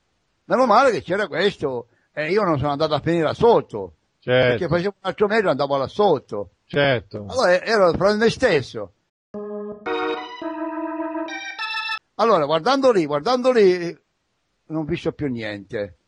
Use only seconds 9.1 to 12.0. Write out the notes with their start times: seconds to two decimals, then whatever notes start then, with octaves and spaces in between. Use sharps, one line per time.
9.34 G#3
9.86 D#4 F#4 A#4 F#5 D#6
10.17 B5
10.42 D#4 E4
11.28 G5 A#6
11.59 A5 E6 A6